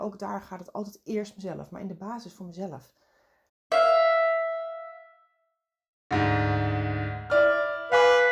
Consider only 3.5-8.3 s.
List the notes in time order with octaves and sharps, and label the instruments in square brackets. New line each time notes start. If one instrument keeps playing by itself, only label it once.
[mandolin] E5 F5
[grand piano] D2 G#2
E4 D5 F6
[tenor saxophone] B4 [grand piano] F5 G#5 D6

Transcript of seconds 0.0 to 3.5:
Ook daar gaat het altijd eerst mezelf. Maar in de basis voor mezelf